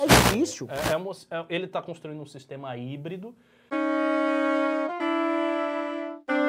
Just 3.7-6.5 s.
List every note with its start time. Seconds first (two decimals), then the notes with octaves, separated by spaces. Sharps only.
3.72 C#4 D#4
4.89 F4
5.00 D4 E4
6.28 C4 D4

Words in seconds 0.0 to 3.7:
É difícil. É, é, é ele está construindo um sistema híbrido.